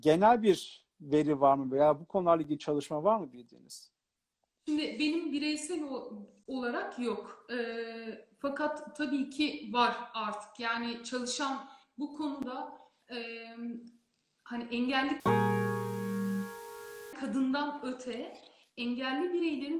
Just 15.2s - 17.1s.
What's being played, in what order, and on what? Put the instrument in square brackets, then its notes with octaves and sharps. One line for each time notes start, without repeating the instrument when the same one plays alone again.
[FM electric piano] A#2 G3 [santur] G#4 A#4 C#6